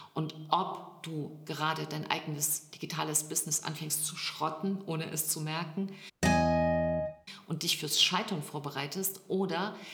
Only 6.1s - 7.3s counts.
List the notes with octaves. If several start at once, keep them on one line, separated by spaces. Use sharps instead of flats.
E2 D#5 G#5